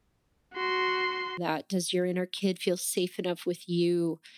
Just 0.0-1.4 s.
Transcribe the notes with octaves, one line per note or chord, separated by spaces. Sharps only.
F#4 C6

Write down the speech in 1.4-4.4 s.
that? Does your inner kid feel safe enough with you